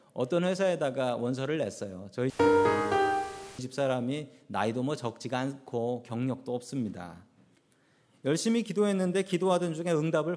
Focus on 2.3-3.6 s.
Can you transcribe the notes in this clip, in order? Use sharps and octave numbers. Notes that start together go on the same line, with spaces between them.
G2 A#4
G#2 G#4
G4